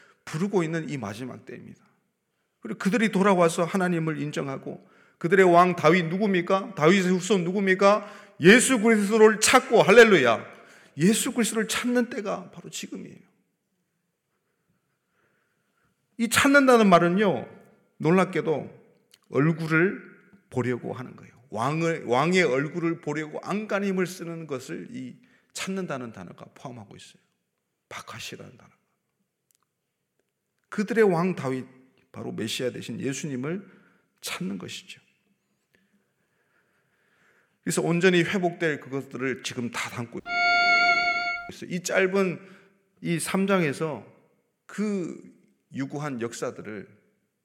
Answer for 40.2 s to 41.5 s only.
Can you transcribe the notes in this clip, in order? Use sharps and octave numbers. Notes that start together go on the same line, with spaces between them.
F5 C#7